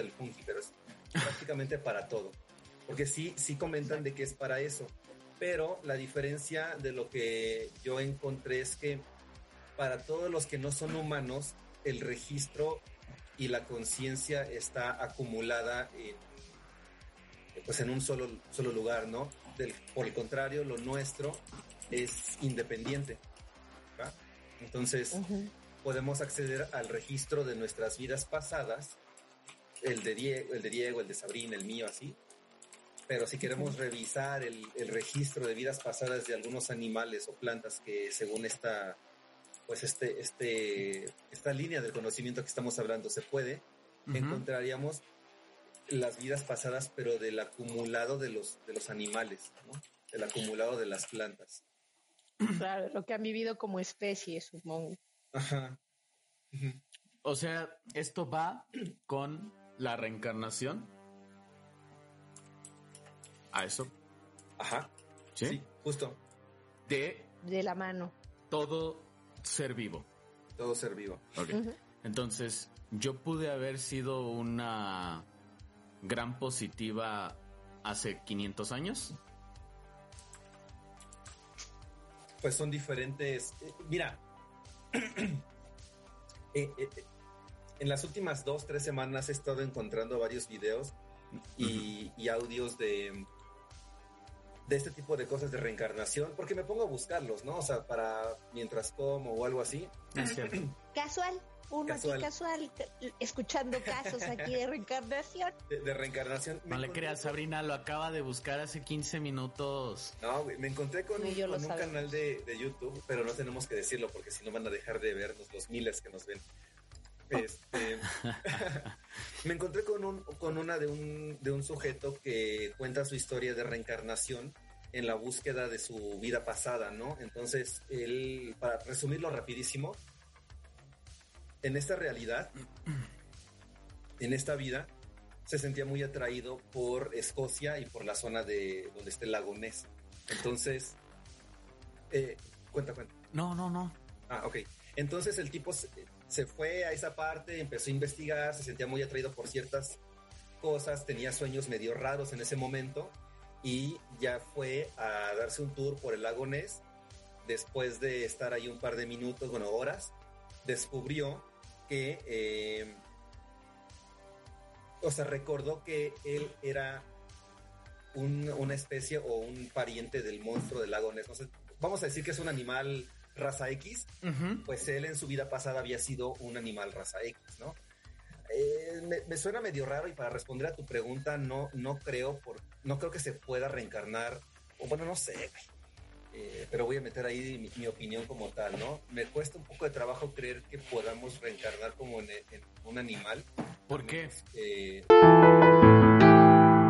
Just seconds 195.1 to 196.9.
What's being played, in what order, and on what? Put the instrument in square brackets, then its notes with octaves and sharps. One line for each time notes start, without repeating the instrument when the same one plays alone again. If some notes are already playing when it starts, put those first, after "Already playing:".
Already playing: [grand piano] F4 [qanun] A4
[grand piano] E3
B4
B4
A2
A2
[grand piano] E3 [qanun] G4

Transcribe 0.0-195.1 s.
el fungi, pero es prácticamente para todo. Porque sí, sí comentan de que es para eso. Pero la diferencia de lo que yo encontré es que para todos los que no son humanos, el registro y la conciencia está acumulada en, pues en un solo, solo lugar, ¿no? Del- por el contrario, lo nuestro es independiente. ¿va? Entonces, podemos acceder al registro de nuestras vidas pasadas, el de Diego, el de, Diego, el de Sabrina, el mío, así. Pero si queremos revisar el, el registro de vidas pasadas de algunos animales o plantas que según esta, pues este, este, esta línea del conocimiento que estamos hablando se puede, Ujú. encontraríamos las vidas pasadas, pero del acumulado de los, de los animales, ¿no? Del acumulado de las plantas. Claro, lo que han vivido como especie, supongo. Ajá. O sea, esto va con la reencarnación. A eso. Ajá. Sí. Sí, justo. De De la mano. todo ser vivo. Todo ser vivo. Ok. Entonces, yo pude haber sido una gran positiva hace 500 años. Pues son diferentes. eh, mira, eh, eh, eh, en las últimas dos, tres semanas he estado encontrando varios videos y, y audios de, de este tipo de cosas de reencarnación, porque me pongo a buscarlos, ¿no? O sea, para mientras como o algo así. Cierto. Casual, uno Casual. aquí casual, escuchando casos aquí de reencarnación. De, de reencarnación. Me No le creas, con- Sabrina, lo acaba de buscar hace 15 minutos. No, güey, me encontré con, un- yo lo con un sabía. canal de, de YouTube, pero no tenemos que decirlo porque si no van a dejar de vernos los miles que nos ven. Este, me encontré con un con una de un de un sujeto que cuenta su historia de reencarnación en la búsqueda de su vida pasada, ¿no? Entonces, él, para resumirlo rapidísimo, en esta realidad, en esta vida, se sentía muy atraído por Escocia y por la zona de donde está el lago Ness. Entonces, eh, cuenta, cuenta. No, no, no. Ah, ok. Entonces el tipo se, se fue a esa parte, empezó a investigar, se sentía muy atraído por ciertas cosas, tenía sueños medio raros en ese momento y ya fue a darse un tour por el lago Ness. Después de estar ahí un par de minutos, bueno, horas, descubrió que, eh, o sea, recordó que él era un- una especie o un pariente del monstruo del lago Ness. Vamos a decir que es un animal raza X, pues él en su vida pasada había sido un animal raza X, ¿no? Eh, me, me suena medio raro y para responder a tu pregunta no, no creo por, no creo que se pueda reencarnar, o bueno, no sé. Eh, pero voy a meter ahí mi, mi opinión como tal, ¿no? Me cuesta un poco de trabajo creer que podamos reencarnar como en, en un animal. ¿Por qué? Eh,